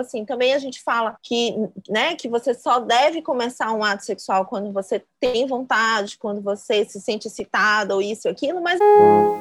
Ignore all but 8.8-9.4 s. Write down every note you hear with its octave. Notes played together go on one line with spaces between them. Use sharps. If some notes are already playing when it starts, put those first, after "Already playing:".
Already playing: G#4
G#2 F3